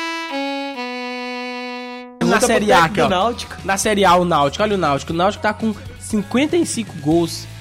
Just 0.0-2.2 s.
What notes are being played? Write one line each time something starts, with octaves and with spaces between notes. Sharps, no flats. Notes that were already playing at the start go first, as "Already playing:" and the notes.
Already playing: E4
C#4
B3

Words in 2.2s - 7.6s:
exemplo, na Série A aqui. Na Série A, o Náutico. Olha o Náutico. O Náutico tá com 55 gols.